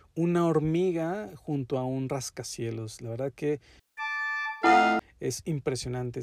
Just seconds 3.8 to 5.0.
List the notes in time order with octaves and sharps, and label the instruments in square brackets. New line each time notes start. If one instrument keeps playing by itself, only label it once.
[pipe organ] A5 D6
[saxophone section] F2 D#5 F5 [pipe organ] A3 [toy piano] E4 F#5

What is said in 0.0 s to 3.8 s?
una hormiga junto a un rascacielos. La verdad que